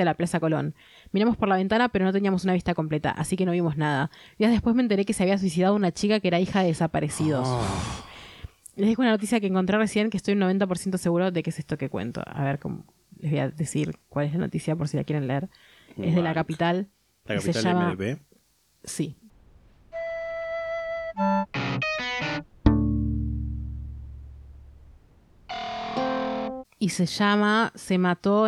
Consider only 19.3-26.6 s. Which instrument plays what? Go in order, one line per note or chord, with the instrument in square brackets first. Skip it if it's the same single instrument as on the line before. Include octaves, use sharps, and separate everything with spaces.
[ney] E5
[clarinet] G3 [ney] A5
[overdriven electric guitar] B1 C#3
D#5
B3
D#3 D4
[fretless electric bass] C#2 A2 A3 D4
[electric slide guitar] A3 F5 F#5
[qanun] C4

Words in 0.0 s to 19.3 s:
a la Plaza Colón. Miramos por la ventana pero no teníamos una vista completa, así que no vimos nada. Días después me enteré que se había suicidado una chica que era hija de desaparecidos. Les dejo una noticia que encontré recién que estoy un 90% seguro de que es esto que cuento. A ver, cómo, les voy a decir cuál es la noticia por si la quieren leer. Es de la capital. La capital llama-. Sí.